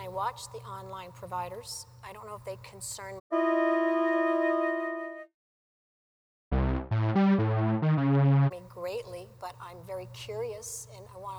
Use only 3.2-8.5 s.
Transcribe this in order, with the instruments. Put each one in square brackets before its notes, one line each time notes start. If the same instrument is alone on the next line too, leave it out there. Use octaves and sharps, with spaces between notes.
[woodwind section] E4 F4 D#5
[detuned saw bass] C2
A2
G3
A2
D#3
C#3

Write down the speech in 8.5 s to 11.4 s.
me greatly, but I'm very curious and I want